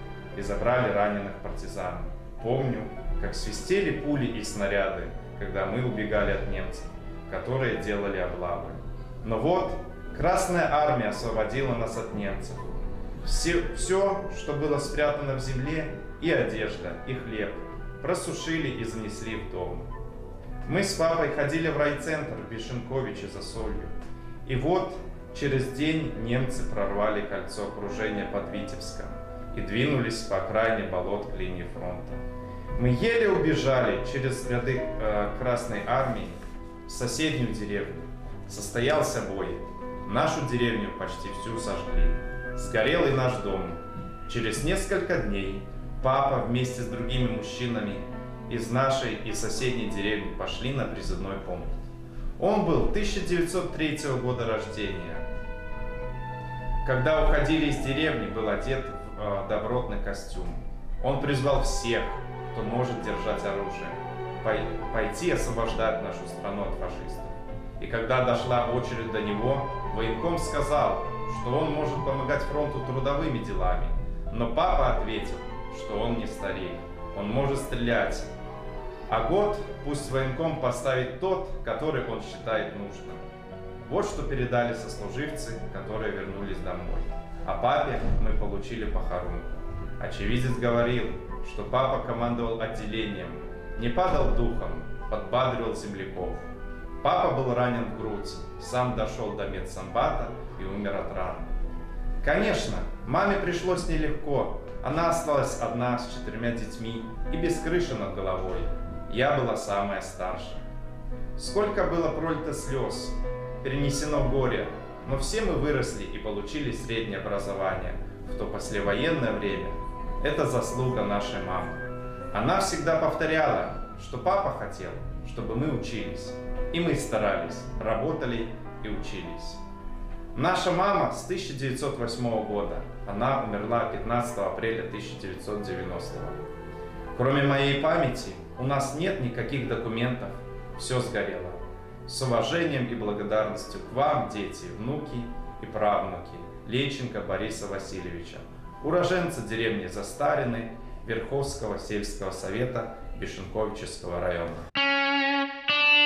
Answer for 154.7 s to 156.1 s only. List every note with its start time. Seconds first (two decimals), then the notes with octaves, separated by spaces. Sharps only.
154.77 C#4
155.69 D4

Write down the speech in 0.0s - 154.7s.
и забрали раненых партизан. Помню, как свистели пули и снаряды, когда мы убегали от немцев, которые делали облавы. Но вот Красная Армия освободила нас от немцев– все, все, что было спрятано в земле, и одежда, и хлеб, просушили и занесли в дом. Мы с папой ходили в райцентр в за солью. И вот через день немцы прорвали кольцо окружения под Витебском и двинулись по окраине болот к линии фронта. Мы еле убежали через ряды э, Красной Армии в соседнюю деревню. Состоялся бой. Нашу деревню почти всю сожгли сгорел и наш дом. Через несколько дней папа вместе с другими мужчинами из нашей и соседней деревни пошли на призывной пункт. Он был 1903 года рождения. Когда уходили из деревни, был одет в э, добротный костюм. Он призвал всех, кто может держать оружие. пойти освобождать нашу страну от фашистов. И когда дошла очередь до него, военком сказал, что он может помогать фронту трудовыми делами. Но папа ответил, что он не старик, он может стрелять. А год пусть военком поставит тот, который он считает нужным. Вот что передали сослуживцы, которые вернулись домой. А папе мы получили похоронку. Очевидец говорил, что папа командовал отделением, не падал духом, подбадривал земляков. Папа был ранен в грудь, сам дошел до медсанбата и умер от ран. Конечно, маме пришлось нелегко. Она осталась одна с четырьмя детьми и без крыши над головой. Я была самая старшая. Сколько было пролито слез, перенесено горе, но все мы выросли и получили среднее образование в то послевоенное время. Это заслуга нашей мамы. Она всегда повторяла, что папа хотел, чтобы мы учились. И мы старались, работали и учились. Наша мама с 1908 года. Она умерла 15 апреля 1990. Кроме моей памяти, у нас нет никаких документов. Все сгорело. С уважением и благодарностью к вам, дети, внуки и правнуки Леченко Бориса Васильевича, уроженца деревни Застарины Верховского сельского совета Бешенковичевского района.